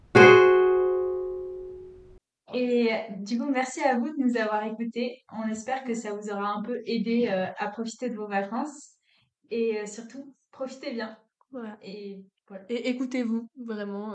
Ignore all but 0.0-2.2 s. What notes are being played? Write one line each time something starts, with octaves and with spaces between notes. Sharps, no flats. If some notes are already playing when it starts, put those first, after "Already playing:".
F#4 G#4 C5